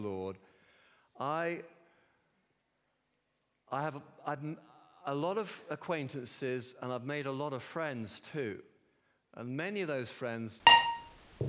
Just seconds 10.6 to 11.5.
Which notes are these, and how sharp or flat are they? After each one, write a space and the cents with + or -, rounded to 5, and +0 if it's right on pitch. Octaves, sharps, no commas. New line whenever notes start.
A#5 +5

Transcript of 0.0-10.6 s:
Lord, I, I have I've a lot of acquaintances and I've made a lot of friends too. And many of those friends